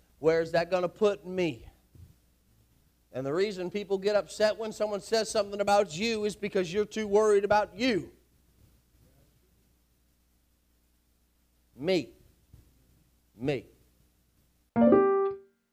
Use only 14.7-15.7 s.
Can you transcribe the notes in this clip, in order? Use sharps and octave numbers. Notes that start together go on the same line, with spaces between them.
A#3
D5
C4
G4